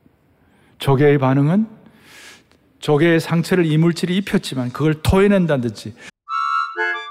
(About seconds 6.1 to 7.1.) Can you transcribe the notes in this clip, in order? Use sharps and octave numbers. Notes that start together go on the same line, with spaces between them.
C#6 D6 E6 F6
F4 A4 F#6 G#6
D6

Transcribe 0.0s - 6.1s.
조개의 반응은 조개의 상처를 이물질이 입혔지만 그걸 토해낸다든지